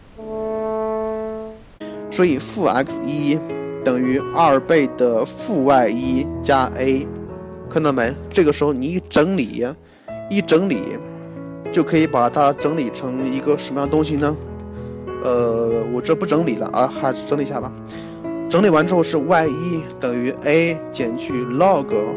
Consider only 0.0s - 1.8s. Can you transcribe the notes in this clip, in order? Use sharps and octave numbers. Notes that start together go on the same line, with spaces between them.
E2 D3 A3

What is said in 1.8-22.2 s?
所以负 x 一 等于二倍的负 y 一加 a，看到没？这个时候你一整理，一整理就可以把它整理成一个什么样的东西呢？呃，我这不整理了啊，还是整理一下吧。整理完之后是 y 一等于 a 减去 log